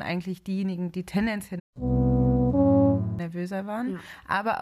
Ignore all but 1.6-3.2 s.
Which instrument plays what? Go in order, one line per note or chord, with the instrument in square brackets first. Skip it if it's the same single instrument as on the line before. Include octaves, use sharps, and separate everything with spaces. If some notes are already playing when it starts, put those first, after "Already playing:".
[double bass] C2 [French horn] B3
[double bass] F#2 A2 [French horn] C#4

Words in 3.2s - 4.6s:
nervöser waren, ja. aber